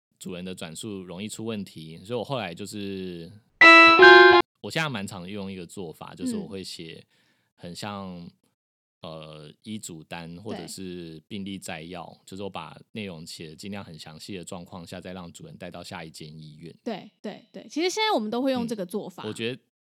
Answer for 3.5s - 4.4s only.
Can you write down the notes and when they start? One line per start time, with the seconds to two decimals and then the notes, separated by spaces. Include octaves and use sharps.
3.61 E4 E6 B6
3.99 F4 F#4 G#5 G6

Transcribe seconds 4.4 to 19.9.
我现在蛮常用一个做法，就是我嗯会写很像。呃，医嘱单或者是病历摘要，就是我把内容写的尽量很详细的状况下，再让主人带到下一间医院。对对对，其实现在我们都会用嗯这个做法，我觉得，